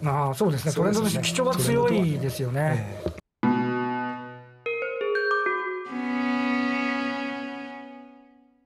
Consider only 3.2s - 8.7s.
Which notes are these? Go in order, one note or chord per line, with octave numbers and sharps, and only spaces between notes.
B2
A#4
C5
G#4
G6
D6
F#4
B3 C#4